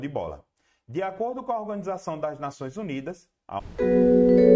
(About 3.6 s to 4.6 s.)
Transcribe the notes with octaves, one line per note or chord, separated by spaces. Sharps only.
F#3 B3 F#4 G#4 B4
B4
A4 C#5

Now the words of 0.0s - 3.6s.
de bola. De acordo com a Organização das Nações Unidas, a